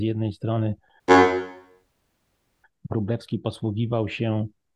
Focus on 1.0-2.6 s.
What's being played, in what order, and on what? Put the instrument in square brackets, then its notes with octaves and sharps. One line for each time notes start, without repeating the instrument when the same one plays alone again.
[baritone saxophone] F#2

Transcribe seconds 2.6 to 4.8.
Wróblewski posługiwał się